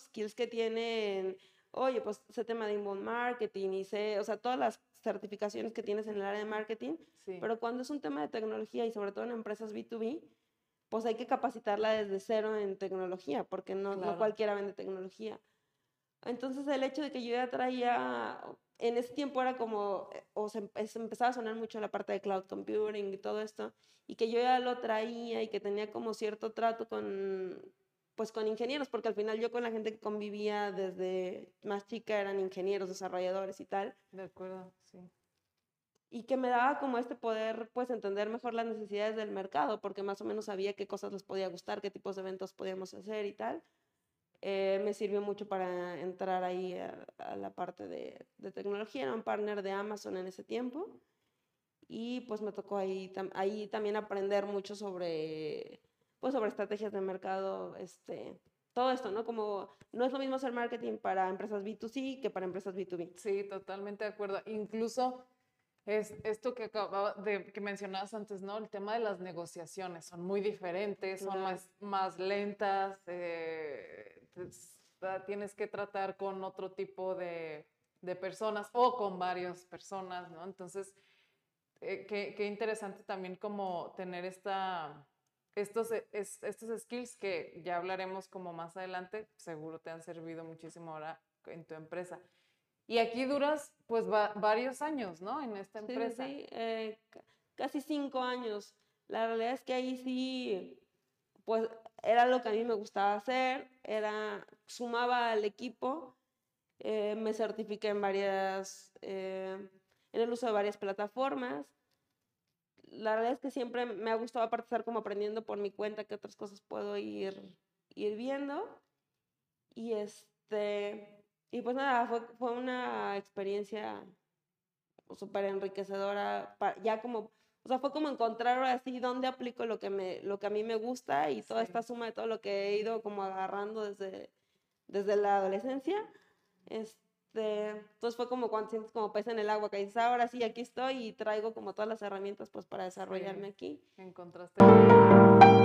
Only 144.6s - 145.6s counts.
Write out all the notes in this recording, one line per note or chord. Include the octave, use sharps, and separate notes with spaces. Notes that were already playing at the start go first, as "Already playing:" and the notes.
Already playing: A2 G3 A#3
A4
A#4
A2 G3 A#3
G5